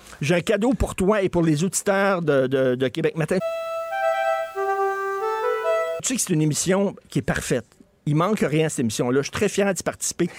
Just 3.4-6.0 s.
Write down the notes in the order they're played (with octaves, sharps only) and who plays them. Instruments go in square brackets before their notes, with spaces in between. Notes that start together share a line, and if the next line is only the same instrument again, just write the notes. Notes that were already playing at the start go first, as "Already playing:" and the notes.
Already playing: [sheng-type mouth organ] E5
G5
E5
G5
E5
G4
G4
G4
A4
B4
E5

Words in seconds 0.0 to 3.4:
j'ai un cadeau pour toi et pour les auditeurs de, de Québec Matin.